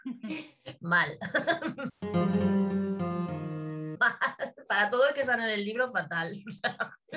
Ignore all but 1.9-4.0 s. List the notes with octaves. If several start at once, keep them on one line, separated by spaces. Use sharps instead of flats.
G#3
F3
G3
G#3
G3
G3
F3
D#3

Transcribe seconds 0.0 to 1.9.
Mal.